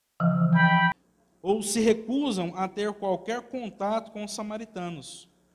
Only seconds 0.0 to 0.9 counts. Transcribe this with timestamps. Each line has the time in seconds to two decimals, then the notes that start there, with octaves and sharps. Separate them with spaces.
0.20 C#3 E3 F3
0.55 G5 B5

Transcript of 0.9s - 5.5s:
ou se recusam a ter qualquer contato com os samaritanos.